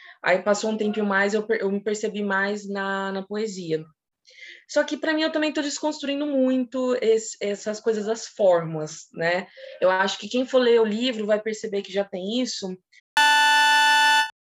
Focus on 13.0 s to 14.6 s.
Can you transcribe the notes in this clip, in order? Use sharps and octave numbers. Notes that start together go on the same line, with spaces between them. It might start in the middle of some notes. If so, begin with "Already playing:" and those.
A5 F#6 A6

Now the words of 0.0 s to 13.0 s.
Aí passou um tempinho mais, eu, eu me percebi mais na, na poesia. Só que para mim eu também estou desconstruindo muito esse, essas coisas das formas, né? Eu acho que quem for ler o livro vai perceber que já tem isso,